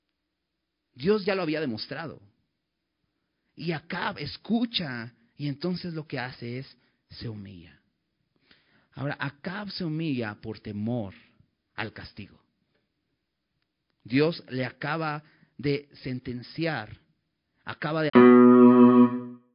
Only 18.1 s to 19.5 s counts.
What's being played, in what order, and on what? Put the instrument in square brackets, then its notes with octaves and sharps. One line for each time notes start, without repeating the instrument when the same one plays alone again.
[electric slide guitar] B2